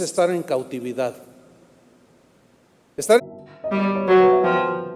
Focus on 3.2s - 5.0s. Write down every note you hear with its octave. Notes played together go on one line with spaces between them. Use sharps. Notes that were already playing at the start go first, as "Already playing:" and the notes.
Already playing: E5
D#5
G3 D5
D5
C#5
F#3 C5
B4
E5
F3 G5